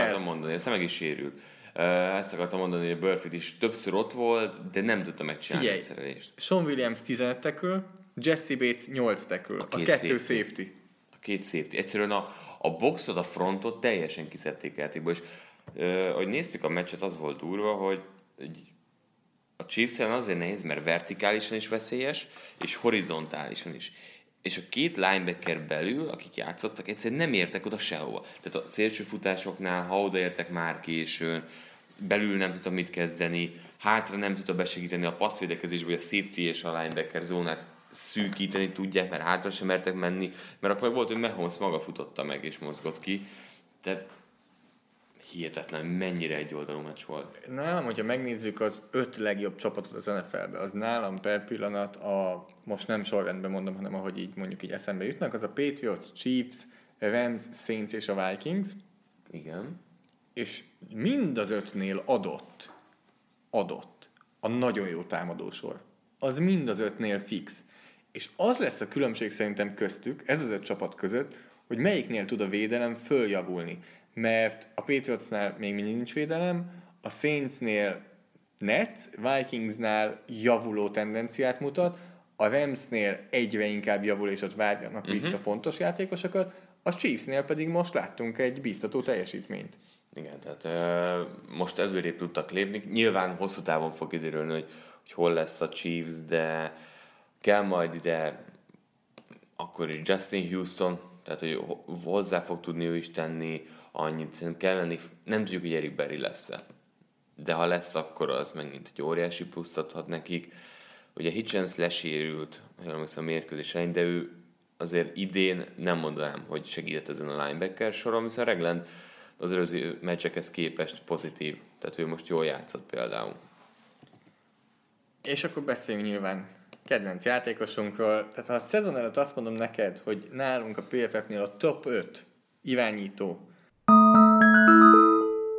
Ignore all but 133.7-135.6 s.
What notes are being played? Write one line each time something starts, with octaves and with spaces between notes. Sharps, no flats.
A3 D#6
A3 E6
A3 G#6
F#6
E4 E6
D#6
A4
A4